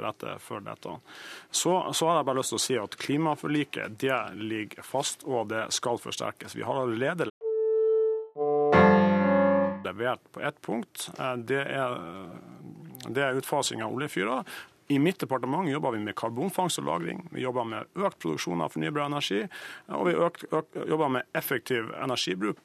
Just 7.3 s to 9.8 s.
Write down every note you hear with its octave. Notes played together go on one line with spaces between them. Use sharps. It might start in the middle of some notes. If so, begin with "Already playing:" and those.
A4
D3
G2 F3
C#4